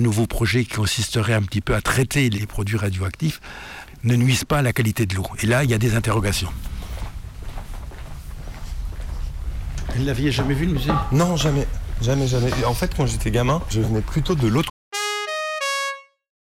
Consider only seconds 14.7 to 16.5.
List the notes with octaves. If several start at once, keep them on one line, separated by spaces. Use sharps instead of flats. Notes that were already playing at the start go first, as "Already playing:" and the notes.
G#4
D#5
C#5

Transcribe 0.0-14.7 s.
nouveau projet qui consisterait un petit peu à traiter les produits radioactifs, ne nuise pas à la qualité de l'eau. Et là, il y a des interrogations. Vous l'aviez jamais vu le musée? Non, jamais. Jamais, jamais. En fait, quand j'étais gamin, je venais plutôt de l'autre